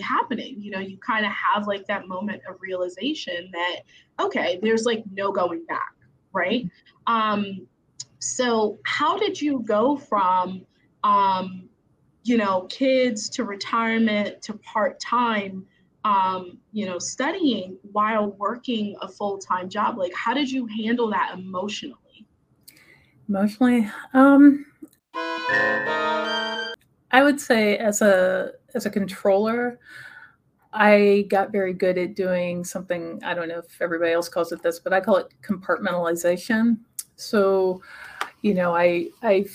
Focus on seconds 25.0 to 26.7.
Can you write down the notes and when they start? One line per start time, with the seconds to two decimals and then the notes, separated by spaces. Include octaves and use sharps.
25.15 E4 B4 C6
25.49 A2 C#3 C5 A6 A#6
25.86 A3 D#4 A#4
26.27 G6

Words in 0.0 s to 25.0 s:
happening. You know, you kind of have like that moment of realization that, okay, there's like no going back, right? Um, so how did you go from um, you know, kids to retirement to part time, um, you know, studying while working a full time job? Like, how did you handle that emotionally? Emotionally, um,